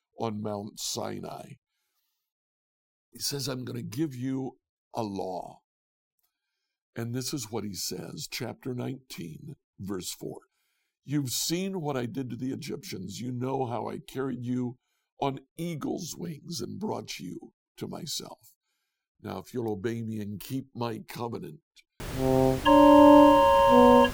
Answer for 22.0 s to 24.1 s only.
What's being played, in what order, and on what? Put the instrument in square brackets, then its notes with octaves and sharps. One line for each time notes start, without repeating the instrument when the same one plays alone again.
[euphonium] C3
[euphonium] D4 [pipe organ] C#5 A#5 C6
[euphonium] B3